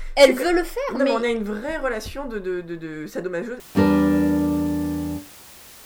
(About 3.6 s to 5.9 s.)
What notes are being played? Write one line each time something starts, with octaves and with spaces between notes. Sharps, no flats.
E2 G3 D4 A#4 B4